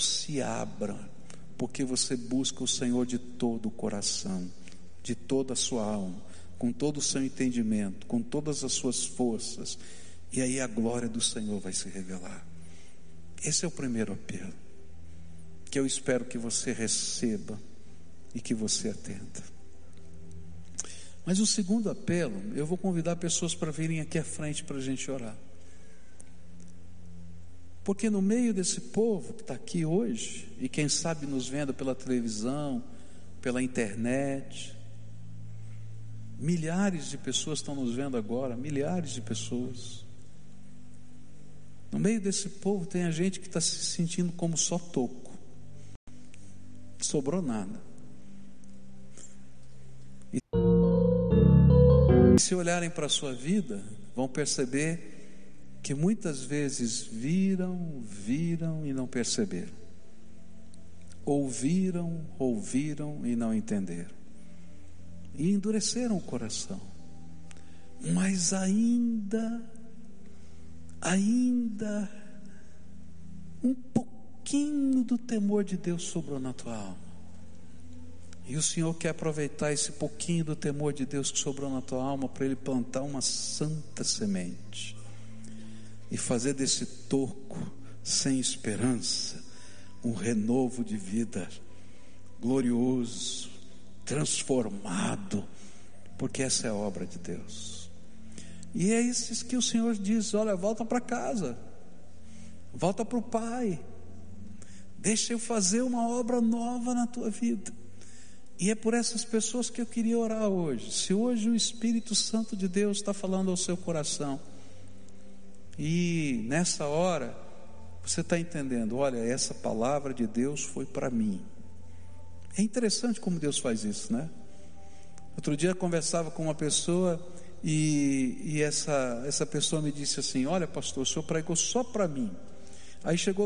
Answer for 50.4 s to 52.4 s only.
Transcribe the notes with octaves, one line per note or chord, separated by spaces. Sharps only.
A1 A2 F3 A#4
C5
B4
D2 C#3 F3 G#3 A4
B4
C5
G2 E3 G3 B3 F#4